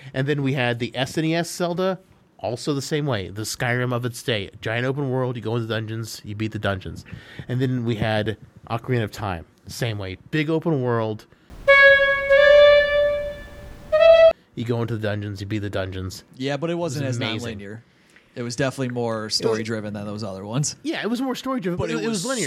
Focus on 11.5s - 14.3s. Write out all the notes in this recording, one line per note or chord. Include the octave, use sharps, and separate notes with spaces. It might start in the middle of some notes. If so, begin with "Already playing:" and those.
C#5
C#5
D5
D#5
E5
E5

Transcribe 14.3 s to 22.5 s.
You go into the dungeons, you beat the dungeons. Yeah, but it wasn't as amazing. non-linear. It was definitely more story-driven than those other ones. Yeah, it was more story driven, But it, was, linear.